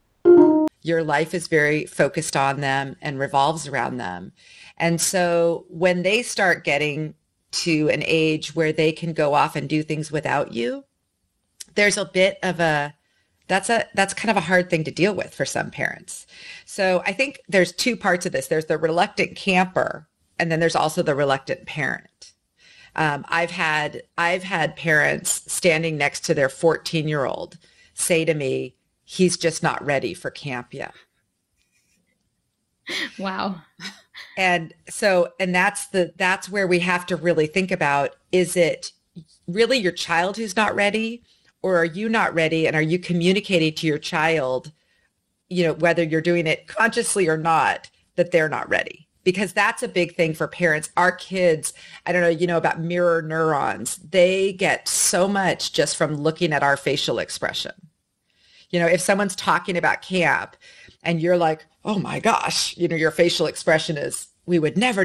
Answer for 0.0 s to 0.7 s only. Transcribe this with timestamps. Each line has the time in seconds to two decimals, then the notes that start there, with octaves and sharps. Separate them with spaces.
0.25 F4
0.37 D#4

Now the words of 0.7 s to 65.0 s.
Your life is very focused on them and revolves around them. And so when they start getting to an age where they can go off and do things without you, there's a bit of a that's a that's kind of a hard thing to deal with for some parents. So I think there's two parts of this. There's the reluctant camper and then there's also the reluctant parent. Um, I've had I've had parents standing next to their 14 year old say to me, "He's just not ready for camp yet." Wow. And so, and that's the that's where we have to really think about: is it really your child who's not ready, or are you not ready? And are you communicating to your child, you know, whether you're doing it consciously or not, that they're not ready? Because that's a big thing for parents. Our kids, I don't know, you know about mirror neurons. They get so much just from looking at our facial expression. You know, if someone's talking about camp and you're like, oh my gosh, you know, your facial expression is, we would never